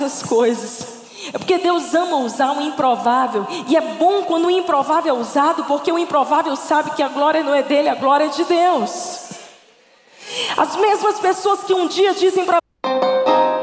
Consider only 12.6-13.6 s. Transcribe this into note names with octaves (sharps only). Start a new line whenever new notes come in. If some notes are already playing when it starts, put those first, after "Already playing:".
C4 C5
C5 F#5
F3 C4 D#4 G#4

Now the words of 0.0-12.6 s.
as coisas. É porque Deus ama usar o improvável. E é bom quando o improvável é usado, porque o improvável sabe que a glória não é dele, a glória é de Deus. As mesmas pessoas que um dia dizem para